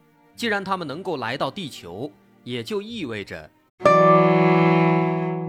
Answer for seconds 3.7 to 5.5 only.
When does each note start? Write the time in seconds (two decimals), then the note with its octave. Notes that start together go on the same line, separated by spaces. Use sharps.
3.85 E3 F#3 D5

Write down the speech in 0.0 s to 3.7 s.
既然他们能够来到地球，也就意味着